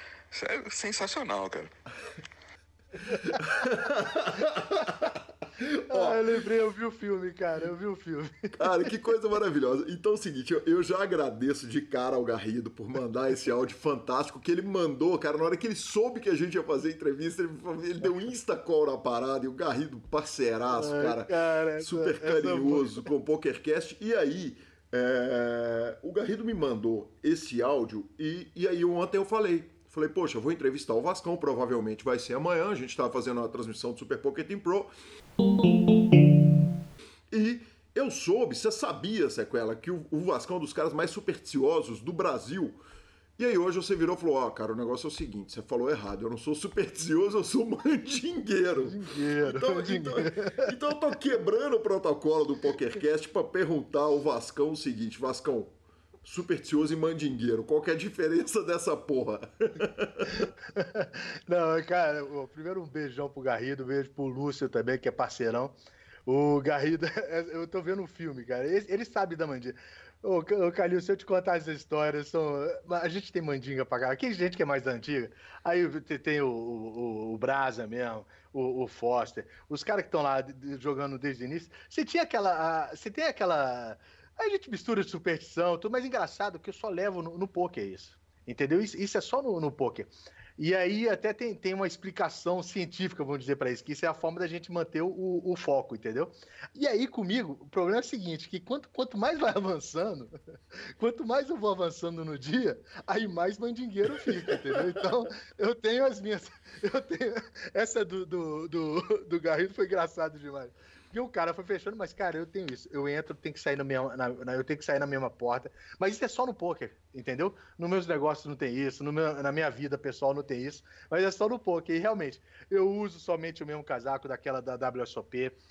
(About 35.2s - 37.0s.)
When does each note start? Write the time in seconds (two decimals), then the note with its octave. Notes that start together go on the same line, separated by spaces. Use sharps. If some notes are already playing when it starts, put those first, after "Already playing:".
35.39 G3 A#3
35.59 A#3
35.63 F3 A3
35.88 F3 A3
36.12 D3 F3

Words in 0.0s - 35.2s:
Isso é sensacional, cara. ah, eu lembrei, eu vi o filme, cara, eu vi o filme. Cara, que coisa maravilhosa. Então é o seguinte, eu, eu já agradeço de cara ao Garrido por mandar esse áudio fantástico que ele mandou, cara, na hora que ele soube que a gente ia fazer entrevista, ele, ele deu um insta-call na parada e o Garrido, parceiraço, Ai, cara, cara, super essa, carinhoso essa... com o PokerCast. E aí, é, o Garrido me mandou esse áudio e, e aí ontem eu falei, Falei, poxa, eu vou entrevistar o Vascão, provavelmente vai ser amanhã. A gente estava fazendo uma transmissão do Super Pocket Team Pro.